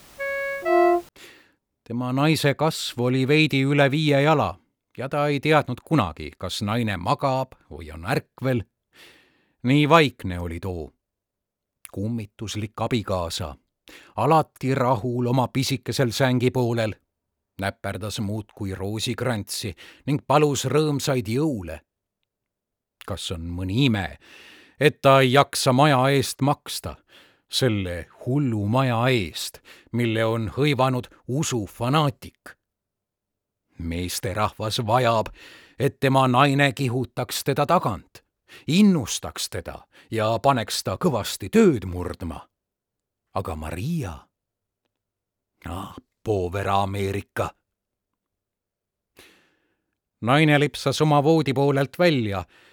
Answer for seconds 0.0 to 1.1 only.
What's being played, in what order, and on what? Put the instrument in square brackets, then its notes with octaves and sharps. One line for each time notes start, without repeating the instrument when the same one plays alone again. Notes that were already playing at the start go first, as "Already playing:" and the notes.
[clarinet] C#5
[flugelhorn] F4 [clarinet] E5